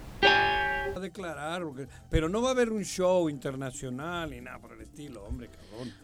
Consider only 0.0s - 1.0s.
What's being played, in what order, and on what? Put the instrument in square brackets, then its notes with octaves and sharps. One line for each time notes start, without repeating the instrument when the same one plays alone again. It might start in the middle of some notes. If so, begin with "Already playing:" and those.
[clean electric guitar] G4 C#5 G#5